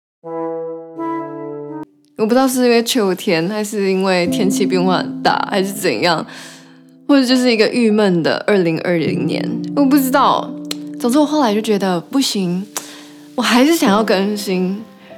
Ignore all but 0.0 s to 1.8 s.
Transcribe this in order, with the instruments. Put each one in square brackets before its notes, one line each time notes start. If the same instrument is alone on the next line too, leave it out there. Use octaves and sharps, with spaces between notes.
[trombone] E3 [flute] E4
[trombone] D3 [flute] E4
[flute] D#4